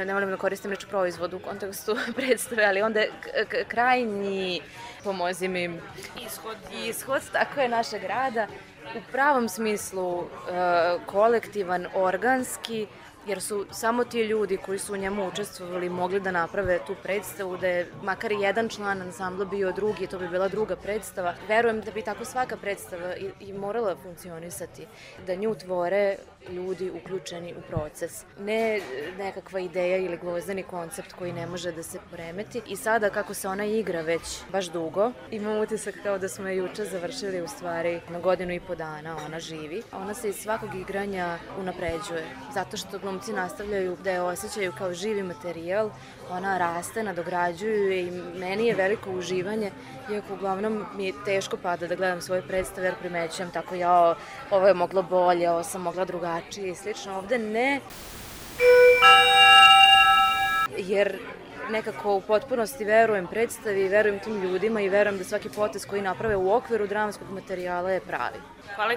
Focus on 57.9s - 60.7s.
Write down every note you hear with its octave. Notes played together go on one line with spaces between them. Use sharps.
B4 D7
G5 E6 G#6 F7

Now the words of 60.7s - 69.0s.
jer nekako u potpunosti verujem predstavi, verujem tim ljudima i verujem da svaki potez koji naprave u okviru dramskog materijala je pravi. Hvala